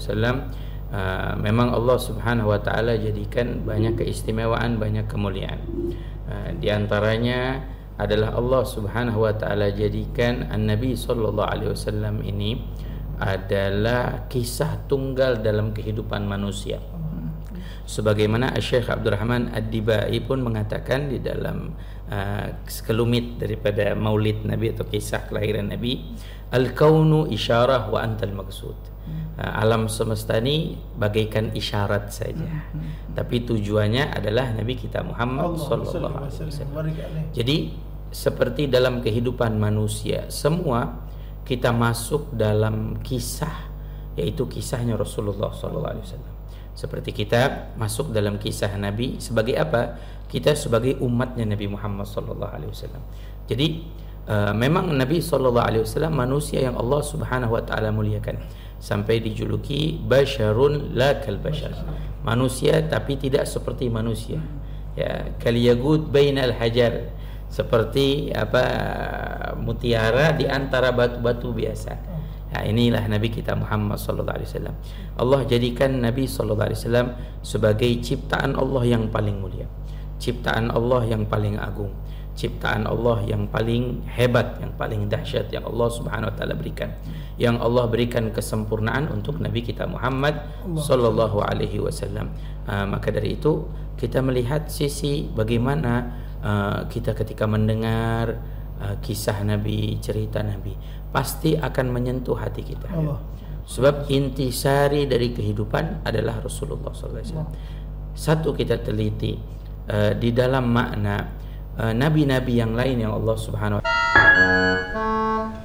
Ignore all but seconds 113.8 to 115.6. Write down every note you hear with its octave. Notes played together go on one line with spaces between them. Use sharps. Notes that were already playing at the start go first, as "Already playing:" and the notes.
E5 A#5 F6
G#6
F#2 F#6
A3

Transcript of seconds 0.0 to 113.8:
wasallam, uh, memang Allah Subhanahu wa taala jadikan banyak keistimewaan, banyak kemuliaan. Uh, di antaranya adalah Allah Subhanahu wa taala jadikan An-Nabi sallallahu alaihi wasallam ini adalah kisah tunggal dalam kehidupan manusia. Sebagaimana Syekh Abdurrahman Ad-Dibai pun mengatakan di dalam uh, sekelumit daripada Maulid Nabi atau kisah kelahiran Nabi, al-kaunu isyarah wa antal maksud. Uh, alam semesta ini bagaikan isyarat saja. Tapi tujuannya adalah Nabi kita Muhammad sallallahu alaihi wasallam. Jadi seperti dalam kehidupan manusia, semua kita masuk dalam kisah yaitu kisahnya Rasulullah SAW. Seperti kita masuk dalam kisah Nabi sebagai apa? Kita sebagai umatnya Nabi Muhammad SAW. Jadi uh, memang Nabi SAW manusia yang Allah Subhanahu Wa Taala muliakan sampai dijuluki basharun la kal bashar. Manusia tapi tidak seperti manusia. Ya, kaliyagud bainal hajar seperti apa mutiara di antara batu-batu biasa. Nah, inilah Nabi kita Muhammad sallallahu alaihi wasallam. Allah jadikan Nabi sallallahu alaihi wasallam sebagai ciptaan Allah yang paling mulia. Ciptaan Allah yang paling agung. ciptaan Allah yang paling hebat, yang paling dahsyat yang Allah Subhanahu wa taala berikan. Yang Allah berikan kesempurnaan untuk Nabi kita Muhammad sallallahu alaihi wasallam. Uh, maka dari itu kita melihat sisi bagaimana uh, kita ketika mendengar uh, kisah Nabi, cerita Nabi, pasti akan menyentuh hati kita. Allah. Sebab intisari dari kehidupan adalah Rasulullah SAW. Satu kita teliti uh, di dalam makna uh, nabi-nabi yang lain yang Allah Subhanahu